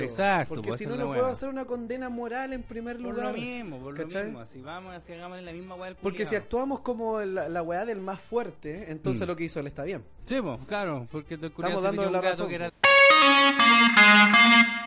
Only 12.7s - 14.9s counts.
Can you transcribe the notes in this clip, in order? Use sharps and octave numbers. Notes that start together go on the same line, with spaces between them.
C#5
D#4
C#4
A#3
G#3
A#3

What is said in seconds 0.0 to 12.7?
Exacto, Porque pues, si no, no la puedo hacer una condena moral en primer Por lugar. lo mismo, por lo ¿cachai? mismo. Si vamos, así hagamos la misma weá del Porque si actuamos como la, la weá del más fuerte, entonces Mm. lo que hizo él está bien. Sí, pues, claro, porque te Estamos metió un la gato razón, que era po.